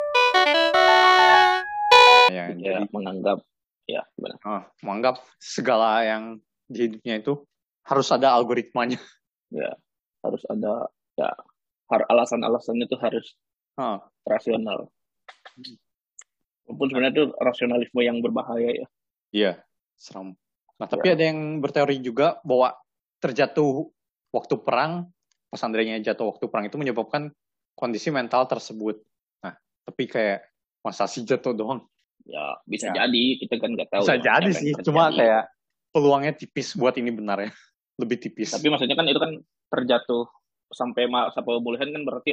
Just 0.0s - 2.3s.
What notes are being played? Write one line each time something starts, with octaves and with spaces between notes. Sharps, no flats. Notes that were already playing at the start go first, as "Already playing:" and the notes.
Already playing: D5
B4
F#4
D4
E4
F#4 E5
A5
C#6
A5
A5
G#5
B4 A5
F#5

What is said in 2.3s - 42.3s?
ya, ya jadi menganggap ya benar. Uh, menganggap segala yang di hidupnya itu harus ada algoritmanya. Ya, harus ada ya alasan-alasannya itu harus uh. rasional. Walaupun sebenarnya itu rasionalisme yang berbahaya ya. Iya, seram. Nah, tapi ya. ada yang berteori juga bahwa terjatuh waktu perang, pas Andrenya jatuh waktu perang itu menyebabkan kondisi mental tersebut. Nah, tapi kayak masa sih jatuh doang. Ya, bisa ya. jadi, kita kan nggak tahu. Bisa ya, jadi sih, cuma kayak peluangnya tipis buat ini benar ya. Lebih tipis. Tapi maksudnya kan itu kan terjatuh sampai masa pemulihan kan berarti